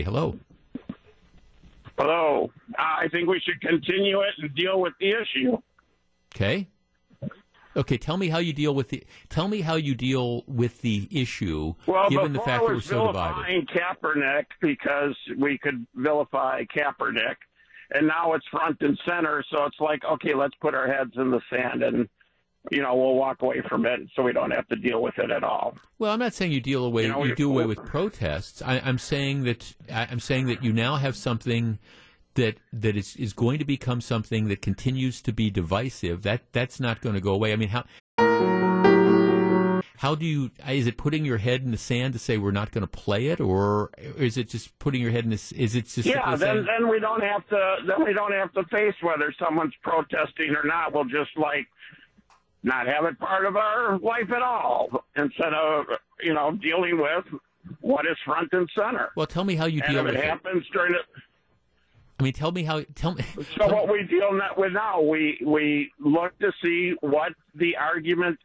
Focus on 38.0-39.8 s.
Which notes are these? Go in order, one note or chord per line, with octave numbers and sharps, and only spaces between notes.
A2 A#4
F#3
F#3
A2 G4
A2
F#3
F#3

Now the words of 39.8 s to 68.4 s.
how do you? Is it putting your head in the sand to say we're not going to play it, or is it just putting your head in this? Is it just yeah, then then we don't have to then we don't have to face whether someone's protesting or not. We'll just like not have it part of our life at all instead of you know dealing with what is front and center. well, tell me how you and deal if with it it. happens during it. I mean, tell me how. Tell me. So what we deal not with now, we we look to see what the argument